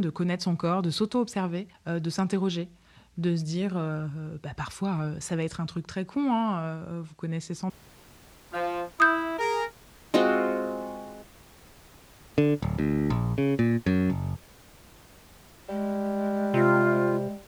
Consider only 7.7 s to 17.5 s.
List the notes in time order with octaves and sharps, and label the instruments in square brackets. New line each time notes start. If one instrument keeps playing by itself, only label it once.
[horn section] F3
[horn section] E4 [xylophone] D#6 G6
[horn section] G#4 A#4
[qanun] G#3 C4 F4 F#4
[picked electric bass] D3
D1
D2
A#1
C#3
A#2
F#2
F#1
[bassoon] G3 [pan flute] G#3
[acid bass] C3 [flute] F4